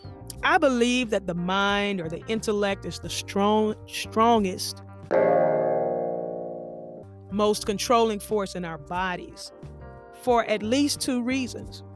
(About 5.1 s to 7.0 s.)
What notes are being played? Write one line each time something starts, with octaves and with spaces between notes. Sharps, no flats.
A#1 D#2